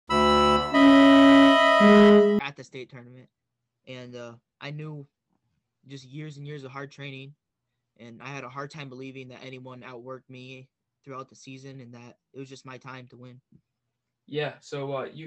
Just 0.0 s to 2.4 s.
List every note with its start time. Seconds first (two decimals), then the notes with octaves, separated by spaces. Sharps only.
0.10 D2 B5 E6
0.74 C#4 D#5 E5 B5
1.81 G#3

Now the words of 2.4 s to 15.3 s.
at the state tournament. And uh, I knew just years and years of hard training. And I had a hard time believing that anyone outworked me throughout the season and that it was just my time to win. Yeah. So uh, you,